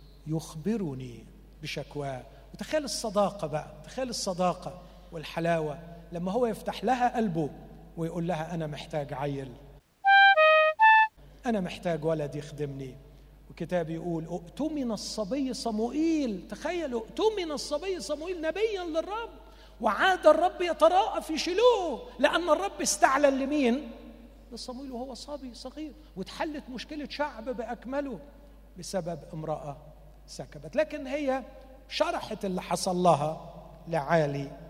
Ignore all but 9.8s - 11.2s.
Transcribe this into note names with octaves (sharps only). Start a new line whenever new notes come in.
G5
D#5
A5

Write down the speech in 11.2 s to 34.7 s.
أنا محتاج ولد يخدمني. وكتاب يقول أؤتمن الصبي صموئيل. تخيلوا أؤتمن الصبي صموئيل نبيا للرب. وعاد الرب يتراءى في شيلوه لأن الرب استعلن لمين؟ لصموئيل وهو صبي صغير. واتحلت مشكلة شعب بأكمله بسبب امرأة سكبت. لكن هي شرحت اللي حصل لها لعالي.